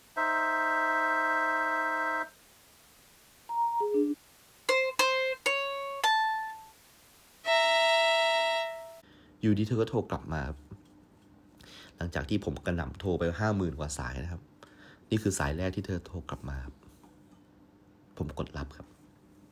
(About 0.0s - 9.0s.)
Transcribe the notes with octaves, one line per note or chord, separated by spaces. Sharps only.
D#4 C5 E5
A#5
G#4
D4
C5
C5
C#5
A5
E5 A#5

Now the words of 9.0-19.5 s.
อยู่ดีเธอก็โทรกลับมาหลังจากที่ผมกระหน่ำโทรไปห้าหมื่นกว่าสายนะครับนี่คือสายแรกที่เธอโทรกลับมาผมกดรับครับ